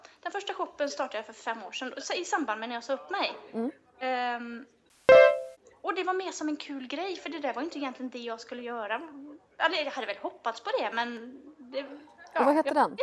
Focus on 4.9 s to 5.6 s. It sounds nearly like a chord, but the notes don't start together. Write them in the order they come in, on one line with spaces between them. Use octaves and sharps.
C5 E5 D5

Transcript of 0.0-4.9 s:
den första shoppen startade jag för fem år sedan i samband med när jag sa upp mig. Mm. Ehm,